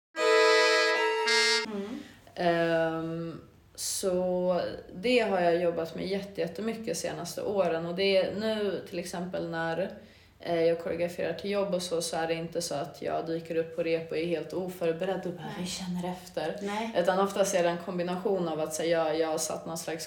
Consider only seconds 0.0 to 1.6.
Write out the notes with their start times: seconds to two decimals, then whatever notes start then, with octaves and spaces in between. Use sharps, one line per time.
0.17 E4 A4 B4 D#5
0.97 A4 A#5
1.27 A#3